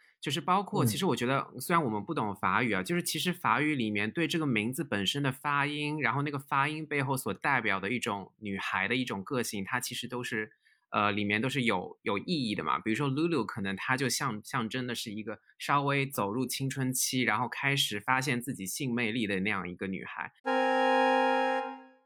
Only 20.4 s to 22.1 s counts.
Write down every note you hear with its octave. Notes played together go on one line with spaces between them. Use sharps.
C4 A#4 G#5